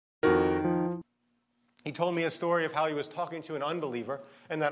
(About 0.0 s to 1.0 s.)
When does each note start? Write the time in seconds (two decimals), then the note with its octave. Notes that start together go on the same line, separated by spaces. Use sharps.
0.23 F2 D#3 F#4 A#4
0.65 F3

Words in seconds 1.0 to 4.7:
He told me a story of how he was talking to an unbeliever, and that